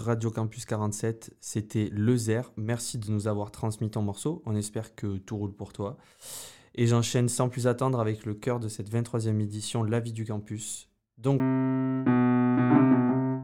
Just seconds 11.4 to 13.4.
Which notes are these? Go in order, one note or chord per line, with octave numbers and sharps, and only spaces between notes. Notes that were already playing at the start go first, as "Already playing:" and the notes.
Already playing: C3
B2
B2
D3
C3
B2
C3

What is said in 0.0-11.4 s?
Radio Campus 47, c'était Lezer. Merci de nous avoir transmis ton morceau. On espère que tout roule pour toi. Et j'enchaîne sans plus attendre avec le cœur de cette 23e édition, La vie du campus. Donc